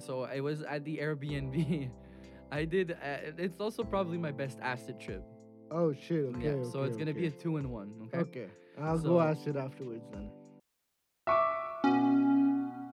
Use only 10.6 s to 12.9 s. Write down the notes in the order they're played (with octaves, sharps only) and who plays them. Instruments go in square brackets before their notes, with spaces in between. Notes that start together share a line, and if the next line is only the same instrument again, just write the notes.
[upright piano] E5 C#6 D6
[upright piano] B2 [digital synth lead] C#4